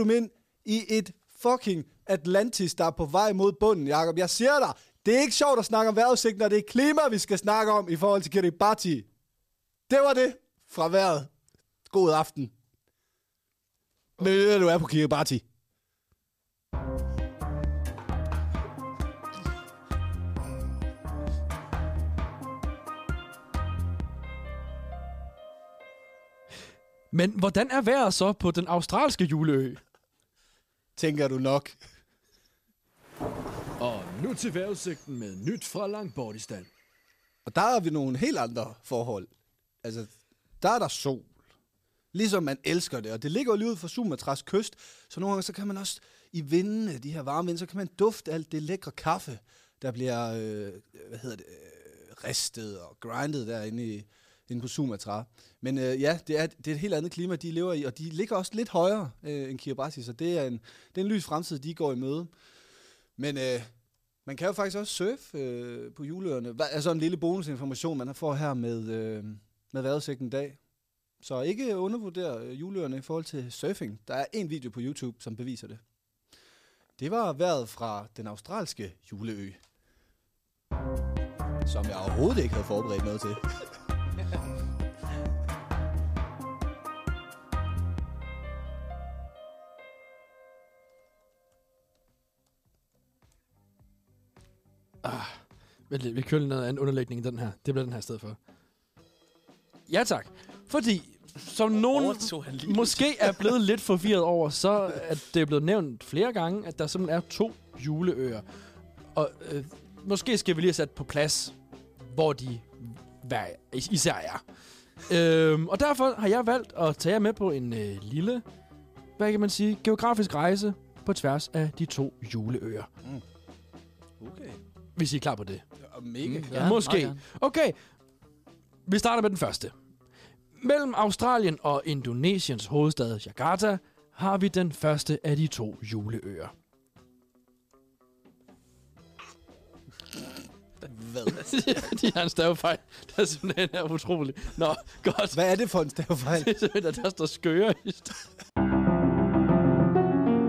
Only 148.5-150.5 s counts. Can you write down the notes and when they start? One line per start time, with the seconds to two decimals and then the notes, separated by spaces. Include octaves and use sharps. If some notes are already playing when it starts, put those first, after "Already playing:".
148.56 C2
148.72 C2
148.87 F3
149.03 C3
149.18 C2
149.33 C2
149.49 F3
149.65 C3
149.80 F3
149.95 F#4
150.11 C#4
150.26 A#3